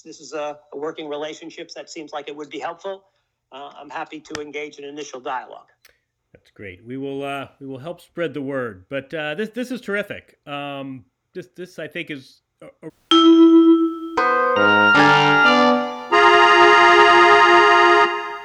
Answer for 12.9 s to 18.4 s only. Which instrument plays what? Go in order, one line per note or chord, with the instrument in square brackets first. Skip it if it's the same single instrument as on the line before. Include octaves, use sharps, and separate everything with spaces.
[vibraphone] E4
[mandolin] B3 C5
[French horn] G#2 [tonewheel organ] A#5 F6
[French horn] D3 [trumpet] G3 [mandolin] D4 G#5
[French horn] B3 [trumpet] D5
[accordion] F4 G#4 A#5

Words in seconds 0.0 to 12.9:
this is a, a working relationships that seems like it would be helpful, uh, I'm happy to engage in initial dialogue. That's great. We will uh, we will help spread the word. But uh, this this is terrific. Um, this this I think is a, a,